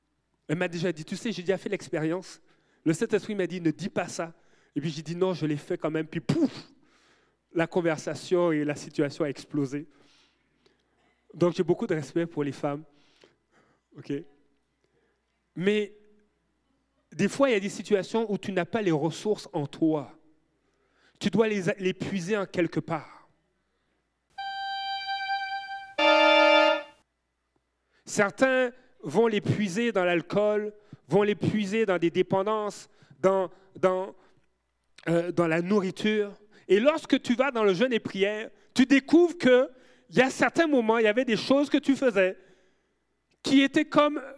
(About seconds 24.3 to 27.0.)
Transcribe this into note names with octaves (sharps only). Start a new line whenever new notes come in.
G5
D#4 D5 F5 A5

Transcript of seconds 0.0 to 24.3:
Elle m'a déjà dit, tu sais, j'ai déjà fait l'expérience. Le Saint-Esprit m'a dit, ne dis pas ça. Et puis j'ai dit, non, je l'ai fait quand même. Puis pouf, la conversation et la situation a explosé. Donc j'ai beaucoup de respect pour les femmes. OK Mais des fois, il y a des situations où tu n'as pas les ressources en toi. Tu dois les, les puiser en quelque part.